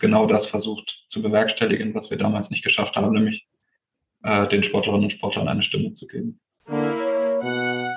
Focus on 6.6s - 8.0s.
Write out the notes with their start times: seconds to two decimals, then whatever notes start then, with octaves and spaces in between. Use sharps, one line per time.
6.70 D3 A#3 E4
7.01 C#5
7.44 B2 F#5